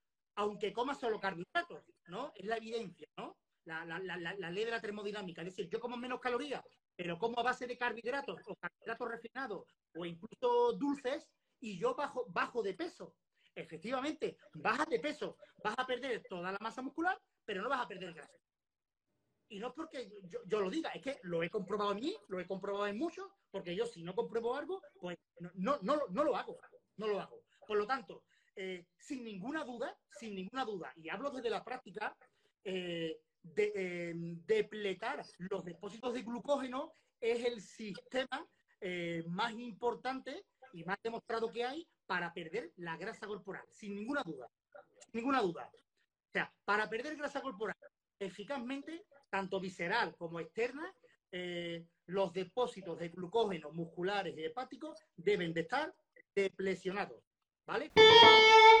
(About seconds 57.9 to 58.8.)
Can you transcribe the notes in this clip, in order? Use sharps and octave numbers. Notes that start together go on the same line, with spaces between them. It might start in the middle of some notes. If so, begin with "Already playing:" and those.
A4
A#4
A4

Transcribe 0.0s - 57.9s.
aunque coma solo carbohidratos, ¿no? Es la evidencia, ¿no? la, ley de la termodinámica. Es decir, yo como menos calorías, pero como a base de carbohidratos o carbohidratos refinados o incluso dulces y yo bajo, bajo de peso. Efectivamente, bajas de peso, vas a perder toda la masa muscular, pero no vas a perder grasa. Y no es porque yo, lo diga, es que lo he comprobado en mí, lo he comprobado en muchos, porque yo si no compruebo algo, pues no, no, no lo hago, no lo hago. Por lo tanto, eh, sin ninguna duda, sin ninguna duda, y hablo desde la práctica, eh, de, eh, depletar los depósitos de glucógeno es el sistema más importante y más demostrado que hay para perder la grasa corporal, sin ninguna duda, sin ninguna duda. O sea, para perder grasa corporal eficazmente, tanto visceral como externa, los depósitos de glucógeno musculares y hepáticos deben de estar deplecionados. ¿Vale?